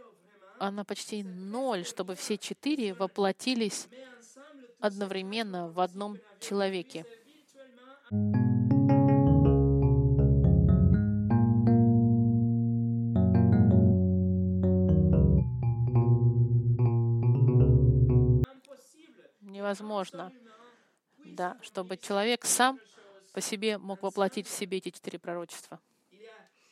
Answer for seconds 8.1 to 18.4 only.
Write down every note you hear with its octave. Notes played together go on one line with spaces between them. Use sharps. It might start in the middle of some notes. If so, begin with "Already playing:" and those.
Already playing: G#2 G#3
B2 B3
C#3 C#4
C#3 C#4
C#3 C#4
D#2 D#3
C#2 C#3
B2
C#2 C#3
F2 F3
F#2 F#3
G#2 G#3
A#2 A#3
A#2 A#3
F#2 F#3
A#2 A#3
G#2 G#3
F#2 F#3
F#2 F#3
D#2 D#3
C#2 C#3
B2
A#2
B2
A#2
B2
B2
A#2
B2
C#3
B2
C#2 C#3
B2